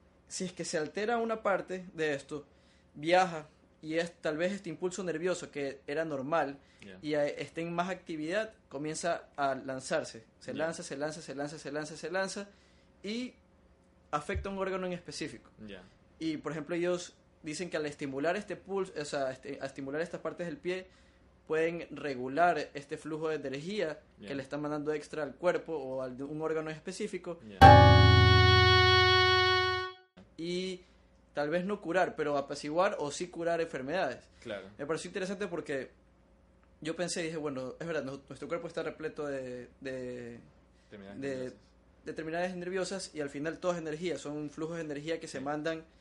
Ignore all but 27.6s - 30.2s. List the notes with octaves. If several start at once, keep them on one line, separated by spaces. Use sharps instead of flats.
F2 A2 C#3 C4 F#4 D5 G#5